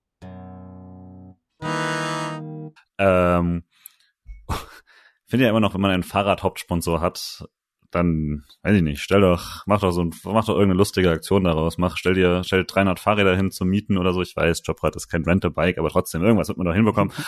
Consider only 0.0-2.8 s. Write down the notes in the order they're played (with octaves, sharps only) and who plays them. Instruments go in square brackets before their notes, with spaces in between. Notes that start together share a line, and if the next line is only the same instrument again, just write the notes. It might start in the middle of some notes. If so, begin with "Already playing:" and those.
[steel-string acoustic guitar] F#2 B2
[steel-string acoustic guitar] D#3 G3 A#3 [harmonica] E3 D#4 B4